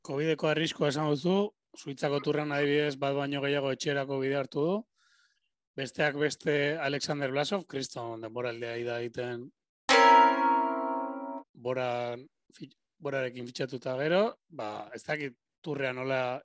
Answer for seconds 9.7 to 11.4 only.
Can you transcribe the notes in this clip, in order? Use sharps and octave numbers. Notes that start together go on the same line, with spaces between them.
C4 C#4 E4 A#4